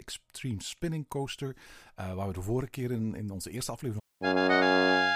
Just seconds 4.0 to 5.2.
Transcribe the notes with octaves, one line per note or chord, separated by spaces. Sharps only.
F#2 F5 G#5
F5 G#5
D#5 F#5
F5 G#5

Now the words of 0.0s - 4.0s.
Extreme Spinning Coaster. Uh, waar we de vorige keer in, in onze eerste aflevering